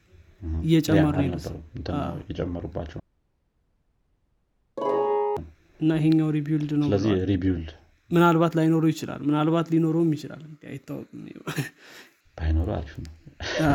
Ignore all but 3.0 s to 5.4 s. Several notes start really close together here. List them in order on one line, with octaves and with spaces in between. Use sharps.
C#5 B5 G#4 A#5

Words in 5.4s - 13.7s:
ነው እና ይሄኛው rebuild ነው ስለዚህ rebuild ምናልባት ላይኖሩ ይችላል ምናልባት ሊኖረውም ይችላል። አይታወቅም ባይኖሩ አሪፍ ነው።